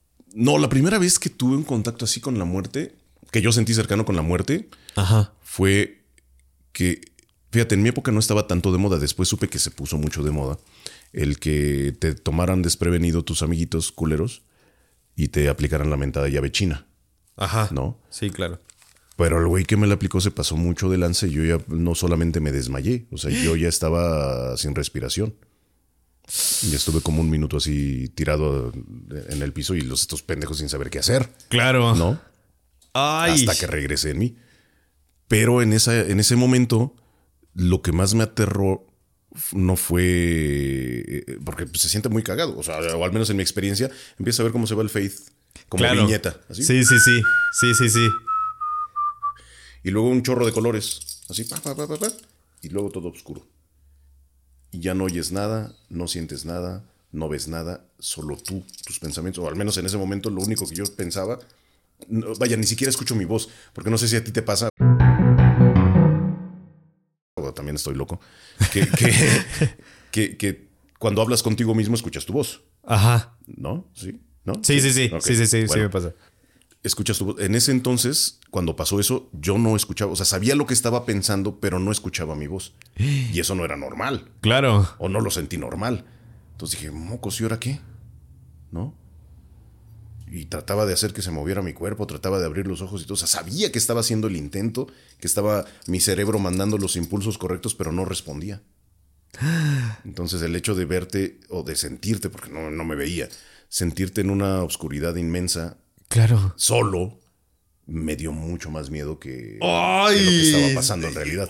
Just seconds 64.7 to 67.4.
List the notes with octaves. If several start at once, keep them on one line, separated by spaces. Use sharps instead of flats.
B2 F#3
B1
B2 F#3
B1
B2 F#3
F#2
D#3 F#3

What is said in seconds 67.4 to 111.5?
o también estoy loco, que, que, que- que cuando hablas contigo mismo escuchas tu voz, Ajá. ¿no? ¿Sí? ¿No? Sí, sí, sí. Ok. Sí, sí, sí. Sí Bueno, me pasa. Escuchas tu voz. En ese entonces, cuando pasó eso, yo no escuchaba, o sea, sabía lo que estaba pensando, pero no escuchaba mi voz. Y eso no era normal, Claro. o no lo sentí normal. Entonces dije, mocos, ¿y ahora qué? ¿No? Y trataba de hacer que se moviera mi cuerpo, trataba de abrir los ojos y todo. O sea, sabía que estaba haciendo el intento, que estaba mi cerebro mandando los impulsos correctos, pero no respondía. Entonces el hecho de verte o de sentirte, porque no, no me veía, sentirte en una oscuridad inmensa Claro. solo me dio mucho más miedo que, lo que estaba pasando en realidad.